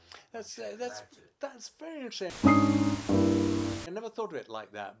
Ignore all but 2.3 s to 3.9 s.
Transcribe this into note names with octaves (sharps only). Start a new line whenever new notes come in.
G#2 C#4 D4 D#6 C7
G2 A#3 E4